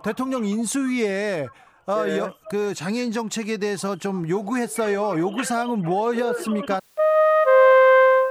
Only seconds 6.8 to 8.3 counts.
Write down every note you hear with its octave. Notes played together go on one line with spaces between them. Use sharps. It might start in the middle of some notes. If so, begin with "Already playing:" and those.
D#5
C5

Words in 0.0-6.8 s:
대통령 인수위에 어, 네. 여, 그 장애인 정책에 대해서 좀 요구했어요. 요구 사항은 무엇이었습니까?